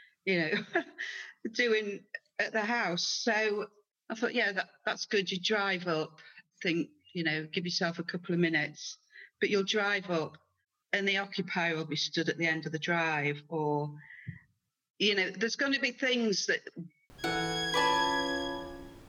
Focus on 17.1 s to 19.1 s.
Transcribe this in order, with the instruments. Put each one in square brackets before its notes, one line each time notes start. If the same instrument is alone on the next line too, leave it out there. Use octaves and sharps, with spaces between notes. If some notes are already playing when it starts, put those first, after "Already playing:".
[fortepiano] E3 A4 [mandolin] F#5 [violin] G#6
[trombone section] C#4 F4 [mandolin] B4 D5 A5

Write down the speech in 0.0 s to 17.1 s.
you know, doing at the house. So I thought, yeah, that, that's good. You drive up, think, you know, give yourself a couple of minutes, but you'll drive up and the occupier will be stood at the end of the drive or, you know, there's going to be things that